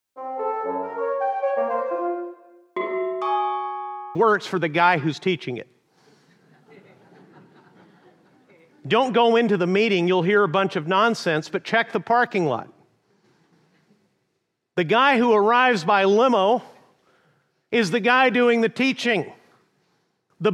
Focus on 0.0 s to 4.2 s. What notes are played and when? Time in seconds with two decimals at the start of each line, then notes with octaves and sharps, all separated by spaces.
0.17 C4
0.38 A4
0.64 F#2
0.82 A#4
0.98 C#5
1.21 G5
1.42 C#5
1.57 A#3
1.69 C5
1.91 F4
2.76 F#4 E5
3.22 G#5 C#6 D#6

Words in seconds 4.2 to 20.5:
works for the guy who's teaching it. Don't go into the meeting, you'll hear a bunch of nonsense, but check the parking lot. The guy who arrives by limo is the guy doing the teaching. The